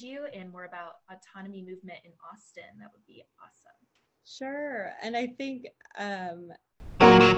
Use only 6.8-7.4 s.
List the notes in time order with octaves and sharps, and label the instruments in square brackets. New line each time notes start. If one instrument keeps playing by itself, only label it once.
[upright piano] A#2 A#3 F#4 A#4 [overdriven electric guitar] F#3
[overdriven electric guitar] F#3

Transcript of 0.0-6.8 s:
you and more about autonomy movement in Austin, that would be awesome. Sure. And I think um,